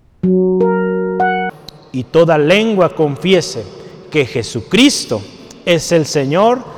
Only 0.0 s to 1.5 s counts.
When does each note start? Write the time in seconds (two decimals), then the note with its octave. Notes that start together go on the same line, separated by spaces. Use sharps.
0.23 F#3
0.61 A#4
1.20 F#5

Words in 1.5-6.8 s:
Y toda lengua confiese que Jesucristo es el Señor